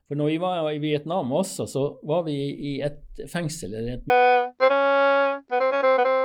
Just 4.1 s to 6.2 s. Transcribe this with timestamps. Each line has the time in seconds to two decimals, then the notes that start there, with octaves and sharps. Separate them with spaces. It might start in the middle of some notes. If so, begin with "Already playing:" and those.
Already playing: B3
4.61 C4
4.70 C#4
5.51 B3
5.60 C4
5.72 C#4
5.83 C4
5.98 B3
6.05 C4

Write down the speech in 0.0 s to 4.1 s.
For når vi var i Vietnam også, så var vi i et fengsel, eller et